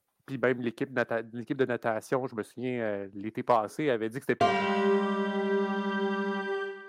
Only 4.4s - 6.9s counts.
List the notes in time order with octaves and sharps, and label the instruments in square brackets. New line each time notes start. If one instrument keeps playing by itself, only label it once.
[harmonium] G3 [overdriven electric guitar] G#3 C6 [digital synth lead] G4 [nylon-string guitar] F5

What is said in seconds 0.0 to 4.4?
Puis même l'équipe de natation, je me souviens, euh, l'été passé, avait dit que c'était